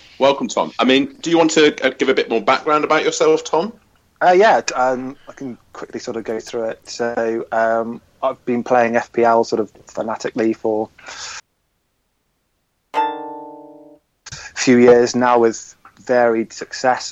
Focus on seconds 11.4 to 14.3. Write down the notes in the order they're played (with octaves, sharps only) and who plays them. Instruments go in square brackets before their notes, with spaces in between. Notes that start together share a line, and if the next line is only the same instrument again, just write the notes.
[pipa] D3 D#3 A5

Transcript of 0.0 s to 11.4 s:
Welcome, Tom. I mean, do you want to uh, give a bit more background about yourself, Tom? Uh, yeah, um, I can quickly sort of go through it. So um, I've been playing FPL sort of fanatically for a